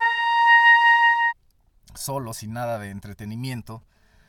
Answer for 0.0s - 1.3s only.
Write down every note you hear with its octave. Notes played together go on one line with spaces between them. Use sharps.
A#5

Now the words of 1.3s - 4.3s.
solo, sin nada de entretenimiento,